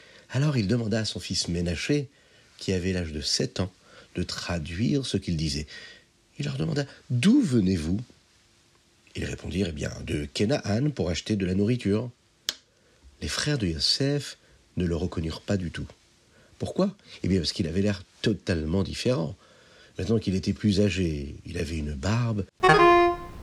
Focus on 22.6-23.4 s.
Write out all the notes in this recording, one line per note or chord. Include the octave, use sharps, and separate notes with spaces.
F#4
D#3
G#4
F4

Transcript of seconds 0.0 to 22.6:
Alors il demanda à son fils Ménaché, qui avait l'âge de sept ans, de traduire ce qu'il disait. Il leur demanda D'où venez-vous? Ils répondirent Eh bien, de Kenaan pour acheter de la nourriture. Les frères de Yosef ne le reconnurent pas du tout. Pourquoi? Eh bien, parce qu'il avait l'air totalement différent. Maintenant qu'il était plus âgé, il avait une barbe,